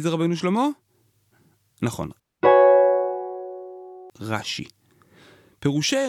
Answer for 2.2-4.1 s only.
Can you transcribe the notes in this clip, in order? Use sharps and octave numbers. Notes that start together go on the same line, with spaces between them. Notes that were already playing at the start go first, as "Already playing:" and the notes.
F#4 B4 C#5 G#5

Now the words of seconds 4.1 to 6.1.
רש"י. פירושי